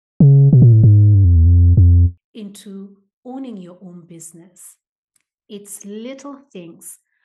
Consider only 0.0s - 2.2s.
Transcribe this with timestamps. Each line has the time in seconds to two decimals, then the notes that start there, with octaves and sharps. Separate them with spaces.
0.20 C#3
0.53 B2
0.62 A#2
0.72 A2
0.83 G#2
1.15 G2
1.25 F2
1.36 E2
1.46 F2
1.77 F2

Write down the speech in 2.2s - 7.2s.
into owning your own business? It's little things